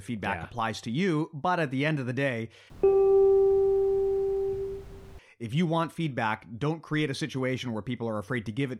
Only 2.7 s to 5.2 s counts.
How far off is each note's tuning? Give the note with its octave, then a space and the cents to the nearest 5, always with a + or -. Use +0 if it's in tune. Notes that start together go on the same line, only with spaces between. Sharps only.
G4 -5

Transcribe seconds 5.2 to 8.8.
if you want feedback, don't create a situation where people are afraid to give it